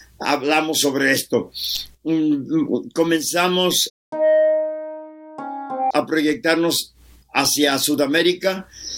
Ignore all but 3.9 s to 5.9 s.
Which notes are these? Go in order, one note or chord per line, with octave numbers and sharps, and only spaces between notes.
D#4
C#4
C4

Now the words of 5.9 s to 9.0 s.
a proyectarnos hacia Sudamérica